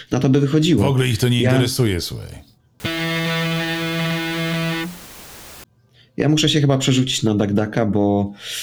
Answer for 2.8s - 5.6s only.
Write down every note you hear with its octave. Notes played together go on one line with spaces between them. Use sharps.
E3 E4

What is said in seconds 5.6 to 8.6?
Ja muszę się chyba przerzucić na DuckDucka, bo